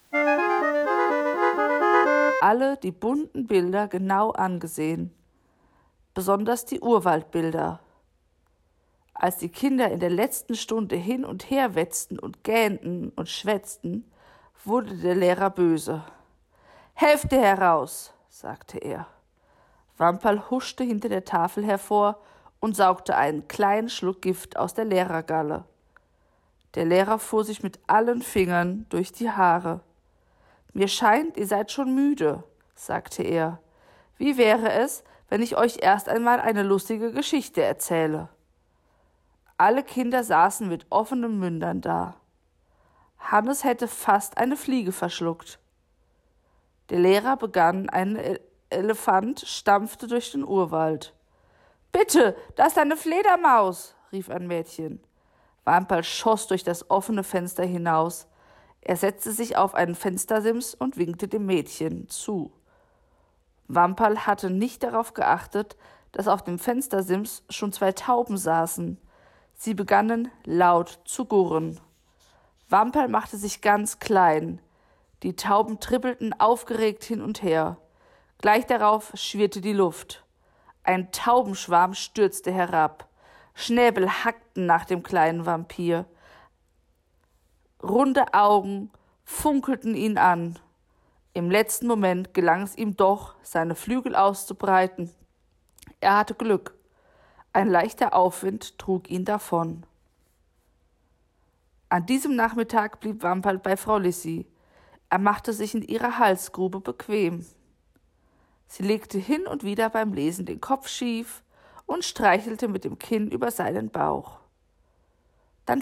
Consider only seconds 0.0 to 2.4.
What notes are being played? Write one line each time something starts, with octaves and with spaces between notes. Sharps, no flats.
D4 F5
G#5
F4 G#4 G#5
G5
D4 D#5
D5
F4 G#4 C5
B4
D4 B4
B4
F4 G#4
B4
D4 G#4
B4
F4 G#4
B4
D4 C5